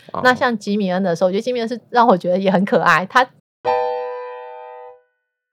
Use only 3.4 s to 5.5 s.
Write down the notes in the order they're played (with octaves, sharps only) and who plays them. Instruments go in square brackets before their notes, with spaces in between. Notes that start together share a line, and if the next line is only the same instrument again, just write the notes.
[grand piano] B4 D#5 G5 A5 B5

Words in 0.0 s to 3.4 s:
哦、那像吉米恩的时候，我觉得吉米恩是让我觉得也很可爱，他